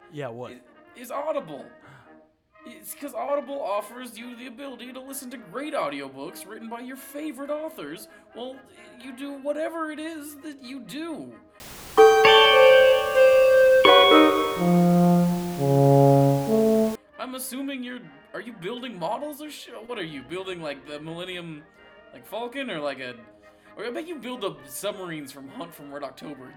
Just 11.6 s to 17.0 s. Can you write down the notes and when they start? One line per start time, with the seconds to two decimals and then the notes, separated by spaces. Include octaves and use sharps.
11.97 A4 G5 C#6
12.25 C#5 D5 G5 A5
12.53 C5
13.15 C5
13.85 G4 B4 C#5 F#5 C#6
14.11 D#4 A#4
14.58 F3
15.58 C#3
16.48 A3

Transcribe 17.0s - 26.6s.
I'm assuming you're. Are you building models or shit? What are you building? Like the Millennium, like Falcon, or like a? Or I bet you build the submarines from Hunt from Red October.